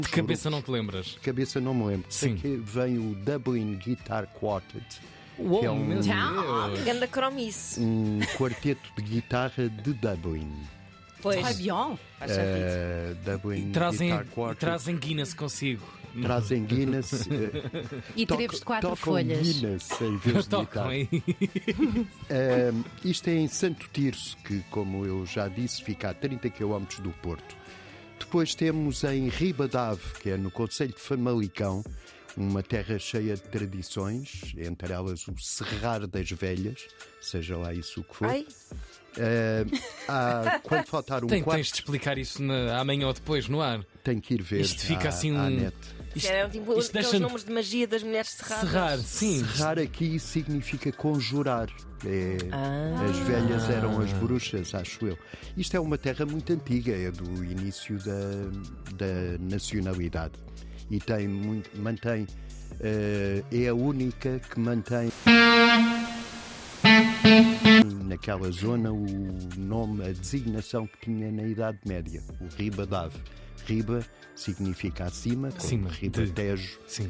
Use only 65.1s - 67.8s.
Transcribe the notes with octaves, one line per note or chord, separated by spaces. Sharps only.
A#3
A3
A3
A3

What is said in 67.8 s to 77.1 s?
naquela zona o nome, a designação que tinha na Idade Média, o Ribadave. Riba significa acima, Acima Riba de- Tejo, sim.